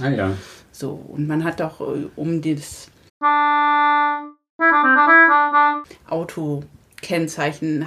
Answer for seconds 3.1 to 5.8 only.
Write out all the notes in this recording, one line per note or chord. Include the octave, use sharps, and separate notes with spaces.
D4
E4
D4
C4
D4
E4
D4
D4